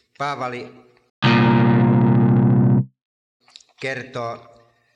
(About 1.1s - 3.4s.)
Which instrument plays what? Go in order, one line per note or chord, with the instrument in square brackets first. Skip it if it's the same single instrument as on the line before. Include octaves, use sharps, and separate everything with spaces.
[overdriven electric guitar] C2 A#2